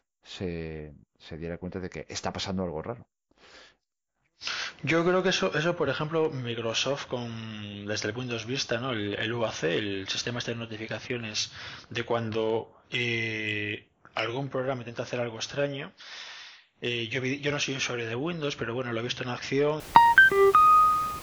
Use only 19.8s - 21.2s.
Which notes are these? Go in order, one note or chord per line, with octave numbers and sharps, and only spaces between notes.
A#5
G6
G4
D#6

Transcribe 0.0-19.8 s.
se, se diera cuenta de que está pasando algo raro. Yo creo que eso, eso por ejemplo, Microsoft con desde el Windows Vista, ¿no? El, UAC, el sistema de notificaciones de cuando eh, algún programa intenta hacer algo extraño, eh, yo, yo, no soy usuario de Windows, pero bueno, lo he visto en acción